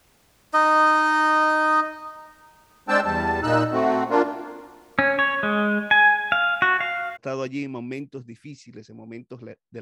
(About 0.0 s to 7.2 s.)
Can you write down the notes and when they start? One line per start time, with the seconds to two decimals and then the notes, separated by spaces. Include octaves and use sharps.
0.54 D#4 D#5
2.89 G#3 C4 D4 G5 A5 E6
3.05 E2 G3 A5
3.43 A#2 D#4 E6 F#6
3.72 A3 C4 F#4
4.10 A#3 D4 F4
4.99 C#4
5.19 C#5
5.43 G#3
5.91 G#5
6.32 F5
6.62 F#4
6.80 F5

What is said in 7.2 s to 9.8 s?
estado allí en momentos difíciles, en momentos de